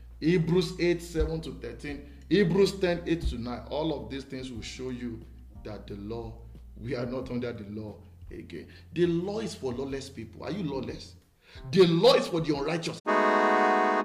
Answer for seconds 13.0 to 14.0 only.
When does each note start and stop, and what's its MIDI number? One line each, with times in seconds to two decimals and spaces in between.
13.07 14.00 56
13.07 14.00 57
13.07 14.00 59
13.07 14.00 63
13.07 14.00 66
13.07 14.00 68